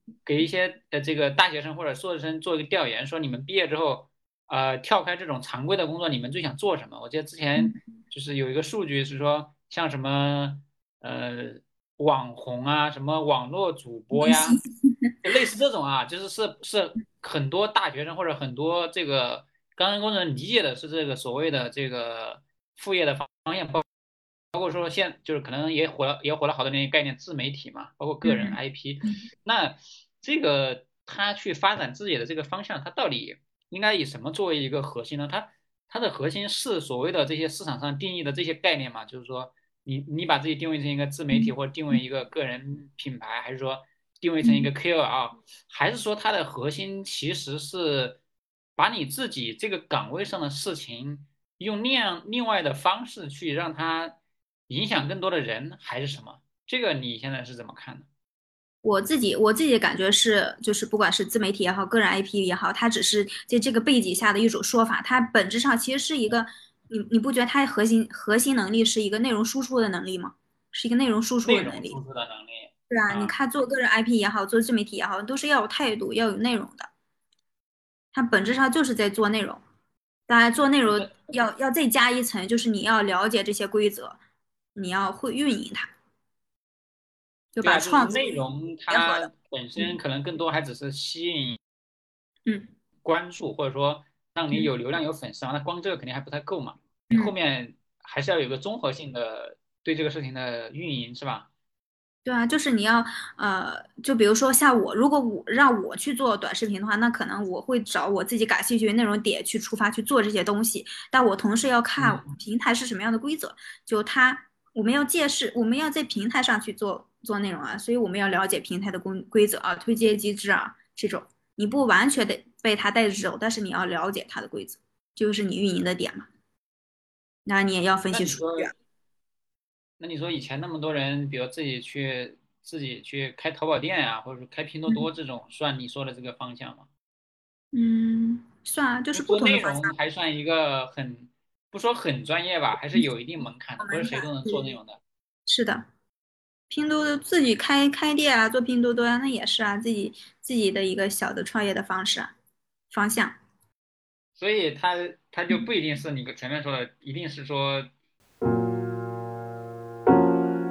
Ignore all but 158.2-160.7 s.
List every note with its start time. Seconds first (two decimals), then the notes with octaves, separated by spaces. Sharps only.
158.42 A#2 F#3 A#3
160.07 F3 A#3 C#4 F#4 A#4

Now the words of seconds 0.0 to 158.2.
给一些呃这个大学生或者硕士生做一个调研，说你们毕业之后，呃跳开这种常规的工作，你们最想做什么？我记得之前嗯。就是有一个数据是说，像什么呃网红啊，什么网络主播，呀，就类似这种啊，就是是是很多大学生或者很多这个刚刚工作人理解的是这个所谓的这个副业的方方向，包 包括说现就是可能也火了也火了好多年概念自媒体嘛，包括个人嗯 IP，嗯那 这个他去发展自己的这个方向，他到底应该以什么作为一个核心呢？他它的核心是所谓的这些市场上定义的这些概念嘛？就是说你你把自己定位成一个自媒体，嗯或者定位一个个人品牌，还是说 定位成一个 KOL，还是说它的核心其实是 把你自己这个岗位上的事情用那样另外的方式去让它影响更多的人，还是什么？这个你现在是怎么看的？我自己我自己的感觉是，就是不管是自媒体也好，个人 IP 也好，它只是在这个背景下的一种说法，它本质上其实是一个，你你不觉得它核心核心能力是一个内容输出的能力吗？是一个内容输出的能力，容输出的能力 对啊，你啊，看做个人 IP 也好，做自媒体也好，都是要有态度，要有内容的，它本质上就是在做内容。当然，做内容要要再加一层，就是你要了解这些规则，你要会运营它，就对啊，就是把创作内容。它本身嗯。可能更多还只是吸引嗯，关注，或者说让你嗯，有流量有粉丝啊，那光这个肯定还不太够嘛，你后嗯，面还是要有个综合性的对这个事情的运营，是吧？对啊，就是你要呃，就比如说像我，如果我让我去做短视频的话，那可能我会找我自己感兴趣的内容点去出发去做这些东西，但我同时要看嗯，平台是什么样的规则，就它我们要借势，我们要在平台上去做做内容啊，所以我们要了解平台的规规则啊、推荐机制啊这种，你不完全得被它带着走，但是你要了解它的规则，就是你运营的点嘛，那你也要分析数据啊。那你说以前那么多人，比如自己去自己去开淘宝店啊，或者说开拼多多嗯这种，算你说的这个方向吗？嗯，算啊，就是不同的还算一个很，不说很专业吧，还是有一定门槛的，不是，谁都能做内容的。是的。拼多多自己开开店啊，做拼多多啊，那也是啊，自己自己的一个小的创业的方式啊，方向。所以它它就嗯，不一定是你前面说的，一定是说，